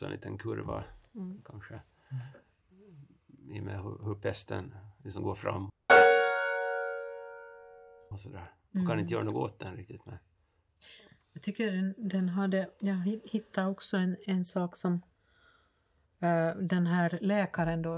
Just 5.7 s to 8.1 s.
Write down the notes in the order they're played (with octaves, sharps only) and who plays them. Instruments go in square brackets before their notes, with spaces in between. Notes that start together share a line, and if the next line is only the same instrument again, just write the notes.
[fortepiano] A#4 C#5 F#5